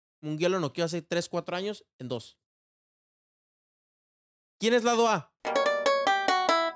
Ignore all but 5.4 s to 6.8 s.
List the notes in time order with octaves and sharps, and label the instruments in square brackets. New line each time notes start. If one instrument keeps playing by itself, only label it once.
[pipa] B2 G3 A#3
C#5
D5
C#5
G4
F#4
E4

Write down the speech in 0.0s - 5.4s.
Munguía lo noqueó hace tres, cuatro años en dos. ¿Quién es lado A?